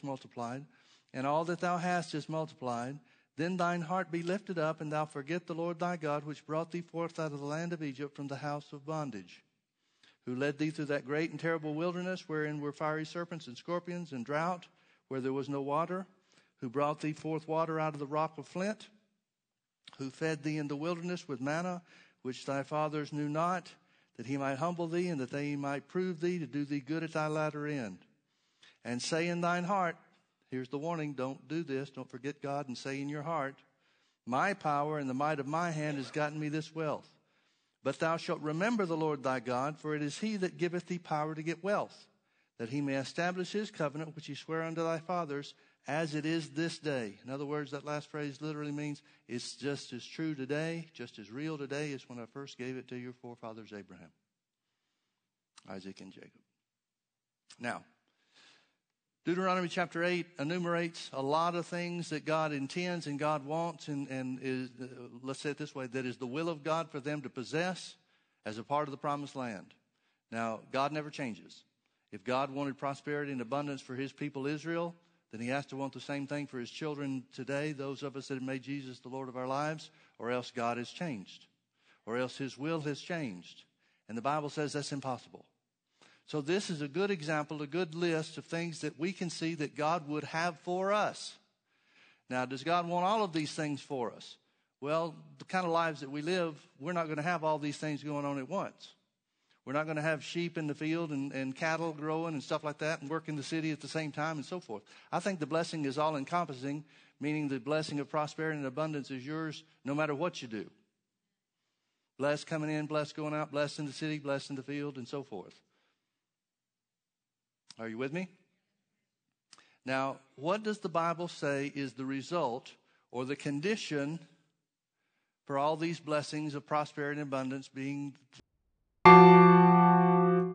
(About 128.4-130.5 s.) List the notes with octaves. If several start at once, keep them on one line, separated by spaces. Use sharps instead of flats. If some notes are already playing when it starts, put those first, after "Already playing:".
F3 F#4 A5 D6 C7